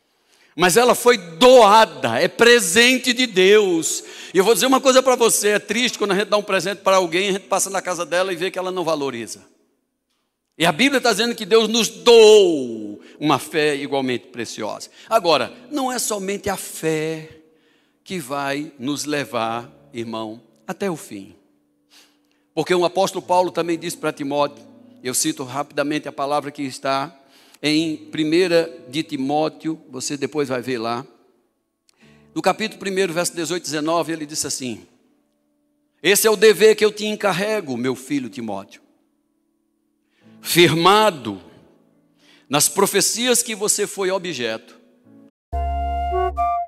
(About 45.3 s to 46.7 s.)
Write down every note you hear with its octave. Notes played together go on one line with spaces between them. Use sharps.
C#2 F5
F#4
F5 D6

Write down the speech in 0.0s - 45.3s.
Mas ela foi doada, é presente de Deus. E eu vou dizer uma coisa para você: é triste quando a gente dá um presente para alguém, a gente passa na casa dela e vê que ela não valoriza. E a Bíblia está dizendo que Deus nos doou uma fé igualmente preciosa. Agora, não é somente a fé que vai nos levar, irmão, até o fim. Porque o apóstolo Paulo também disse para Timóteo, eu cito rapidamente a palavra que está em 1 de Timóteo, você depois vai ver lá. No capítulo 1, verso 18 e 19, ele disse assim: Esse é o dever que eu te encarrego, meu filho Timóteo firmado nas profecias que você foi objeto,